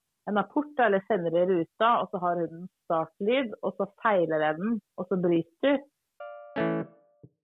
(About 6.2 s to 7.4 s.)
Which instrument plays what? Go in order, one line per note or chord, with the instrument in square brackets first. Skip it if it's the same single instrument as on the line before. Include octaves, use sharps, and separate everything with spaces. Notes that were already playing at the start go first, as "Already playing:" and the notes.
Already playing: [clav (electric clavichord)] D5 F5
E3 A3 C#4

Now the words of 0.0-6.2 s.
en apport eller sender i ruta, og så har hunden startlyd, og så feiler jeg den, og så bryter,